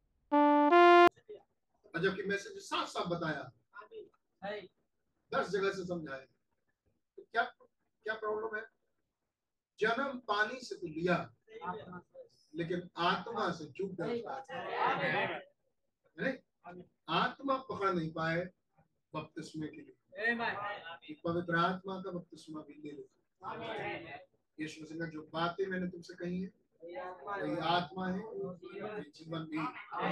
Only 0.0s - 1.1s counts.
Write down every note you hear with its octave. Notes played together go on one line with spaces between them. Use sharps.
D4
F4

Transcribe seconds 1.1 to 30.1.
और जबकि मैसेज साफ़ साफ़ बताया दस जगह से समझाया। तो क्या क्या प्रॉब्लम है? जन्म पानी से तो लिया लेकिन आत्मा से चूक गिरफ़्तार है? आत्मा पकड़ नहीं पाए बपतिस्मे के लिए। पवित्र आत्मा का बपतिस्मा भी ले लो यीशु मसीह ने जो बातें मैंने तुमसे कही है वही आत्मा है ये जीवन भी